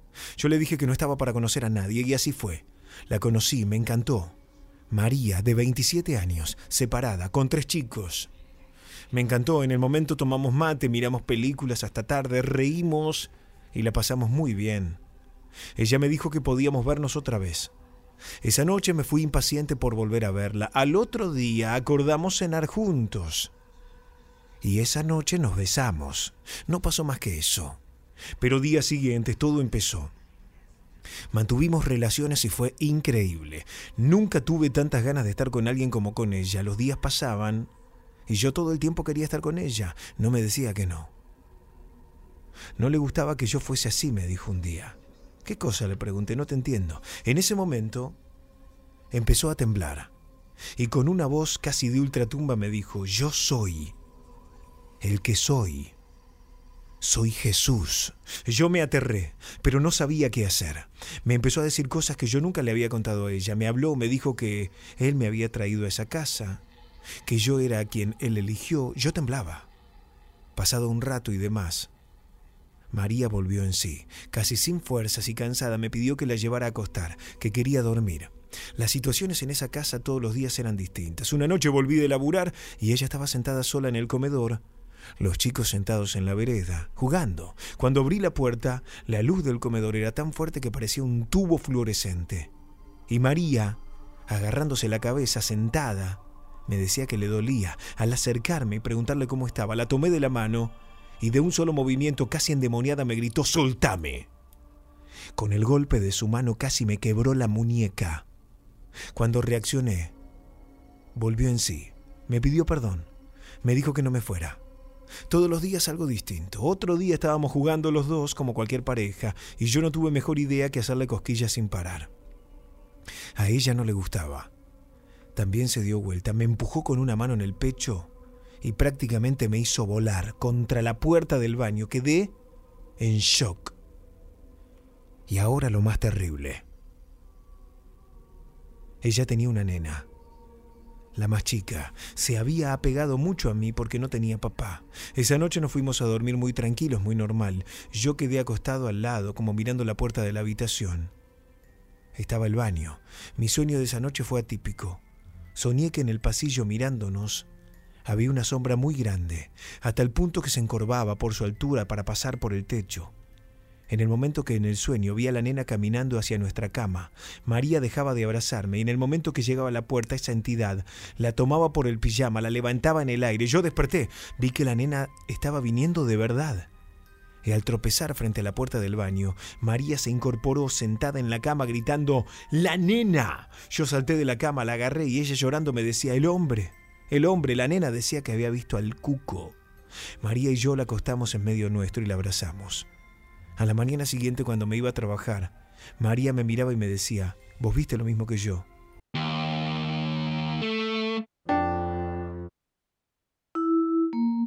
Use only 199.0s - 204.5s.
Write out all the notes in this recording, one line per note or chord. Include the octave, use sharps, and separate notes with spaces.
D#2
A3
F2 D4 G5
E4
A#3